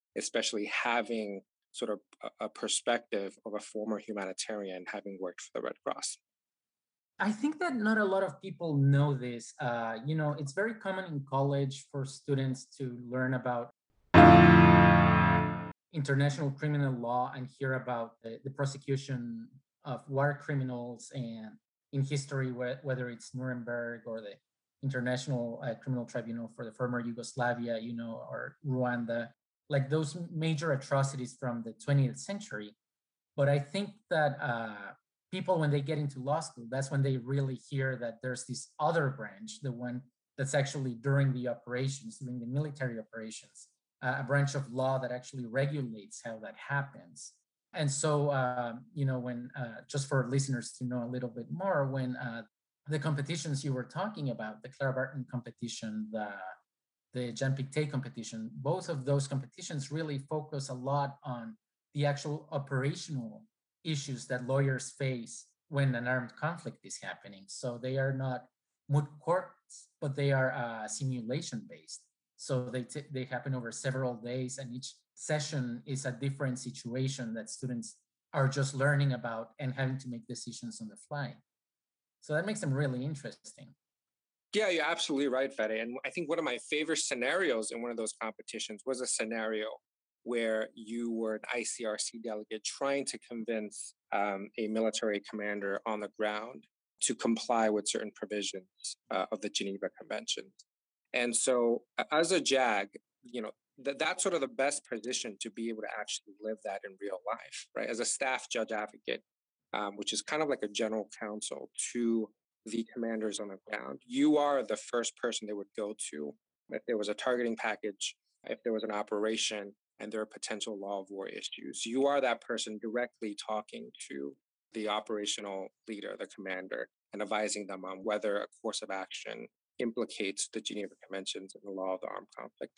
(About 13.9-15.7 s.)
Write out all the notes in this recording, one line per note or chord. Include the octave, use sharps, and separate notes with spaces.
F2 A2 D3 F4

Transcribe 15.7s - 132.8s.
international criminal law and hear about the, the prosecution of war criminals and in history, whether it's Nuremberg or the International uh, Criminal Tribunal for the former Yugoslavia, you know, or Rwanda, like those major atrocities from the 20th century. But I think that uh, people, when they get into law school, that's when they really hear that there's this other branch, the one that's actually during the operations, during the military operations, uh, a branch of law that actually regulates how that happens. And so, uh, you know, when uh, just for listeners to know a little bit more, when uh, the competitions you were talking about, the Clara Barton competition, the the Jean Pictet competition, both of those competitions really focus a lot on the actual operational issues that lawyers face when an armed conflict is happening. So they are not moot courts, but they are uh, simulation based. So they t- they happen over several days, and each session is a different situation that students are just learning about and having to make decisions on the fly. So that makes them really interesting. Yeah, you're absolutely right, Fede. And I think one of my favorite scenarios in one of those competitions was a scenario where you were an ICRC delegate trying to convince um, a military commander on the ground to comply with certain provisions uh, of the Geneva Convention. And so, as a JAG, you know, th- that's sort of the best position to be able to actually live that in real life, right? As a staff judge advocate, um, which is kind of like a general counsel to the commanders on the ground. You are the first person they would go to if there was a targeting package, if there was an operation, and there are potential law of war issues. You are that person directly talking to the operational leader, the commander, and advising them on whether a course of action implicates the Geneva Conventions and the law of the armed conflict.